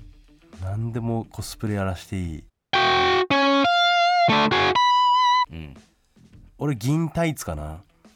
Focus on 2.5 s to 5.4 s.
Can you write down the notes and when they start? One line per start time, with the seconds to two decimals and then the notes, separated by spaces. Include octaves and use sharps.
2.74 F#4 G5
3.31 C#4
3.65 F5
4.29 D3 A3
4.52 F#4 G#4
4.76 B5